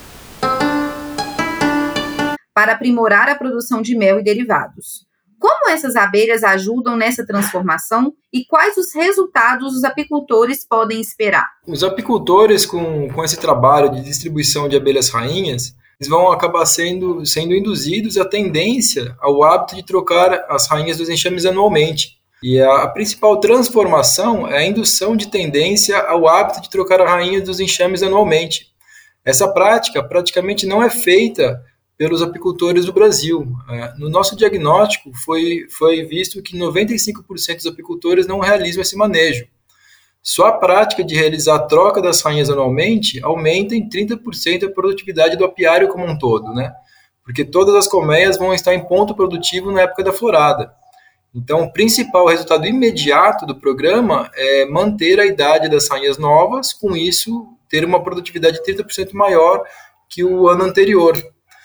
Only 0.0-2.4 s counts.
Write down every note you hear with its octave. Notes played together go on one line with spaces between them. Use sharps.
C4
D4
G#5
E4
D4
D5
D4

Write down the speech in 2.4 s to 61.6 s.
para aprimorar a produção de mel e derivados. Como essas abelhas ajudam nessa transformação e quais os resultados os apicultores podem esperar? Os apicultores, com, com esse trabalho de distribuição de abelhas rainhas, eles vão acabar sendo, sendo induzidos à tendência ao hábito de trocar as rainhas dos enxames anualmente. E a, a principal transformação é a indução de tendência ao hábito de trocar a rainha dos enxames anualmente. Essa prática praticamente não é feita pelos apicultores do Brasil. É, no nosso diagnóstico, foi, foi visto que 95% dos apicultores não realizam esse manejo. Só a prática de realizar a troca das rainhas anualmente aumenta em 30% a produtividade do apiário como um todo, né? Porque todas as colmeias vão estar em ponto produtivo na época da florada. Então, o principal resultado imediato do programa é manter a idade das rainhas novas, com isso, ter uma produtividade 30% maior que o ano anterior.